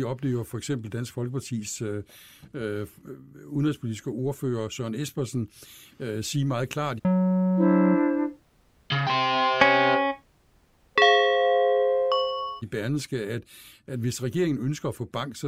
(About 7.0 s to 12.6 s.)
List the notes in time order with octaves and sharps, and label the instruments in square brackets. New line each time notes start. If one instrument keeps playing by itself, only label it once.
[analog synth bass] F#3
[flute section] D4 E4 C5
[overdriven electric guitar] C#3
G4 C5
[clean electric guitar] C#4
[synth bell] G#4 F5 [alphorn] C5
[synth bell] C#6